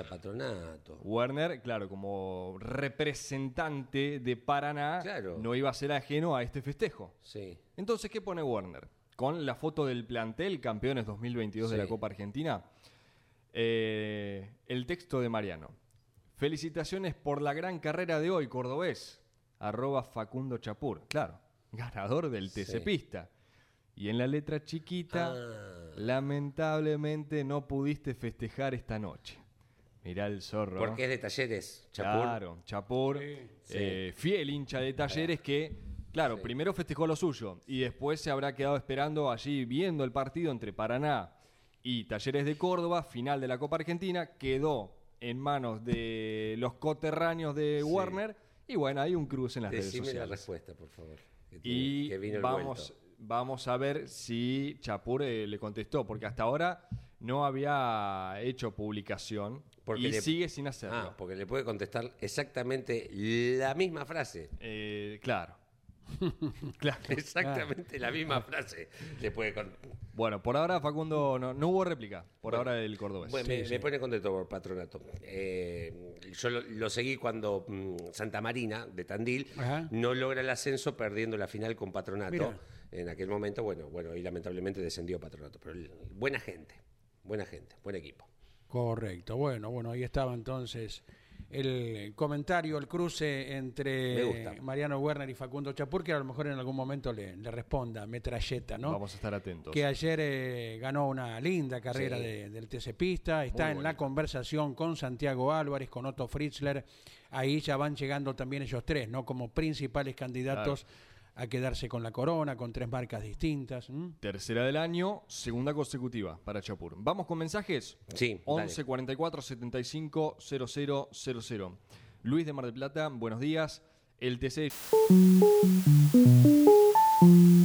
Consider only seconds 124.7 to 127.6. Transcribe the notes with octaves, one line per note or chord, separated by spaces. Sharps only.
A4
F#3
G#4
F#3
D3
B3
B2
D4
G#4
A5
F3